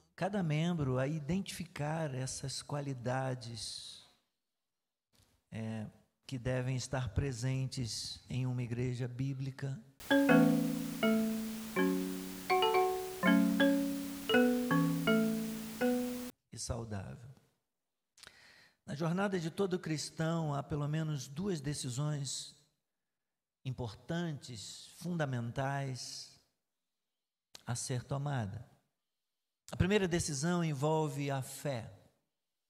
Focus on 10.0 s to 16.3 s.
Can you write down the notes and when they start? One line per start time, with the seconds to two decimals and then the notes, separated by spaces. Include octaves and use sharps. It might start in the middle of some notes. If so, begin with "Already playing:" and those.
10.11 C#4 C#5
10.29 E3 A3 B3 C#4 B4
11.03 A3 A4
11.76 F#3 C#4 F#4
12.50 F#4 F#5
12.62 A4 A5
12.74 F#4 F#5
13.23 F#3 A3 C#4
13.60 C#4 C#5
14.29 A4
14.34 B3 B4
14.71 E3 C#4
15.07 A3 A4
15.81 B3 B4